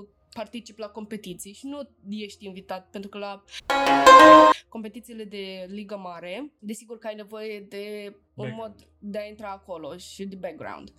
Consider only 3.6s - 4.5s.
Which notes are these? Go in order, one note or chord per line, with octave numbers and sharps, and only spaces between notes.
C#4
C#3
C5
D#4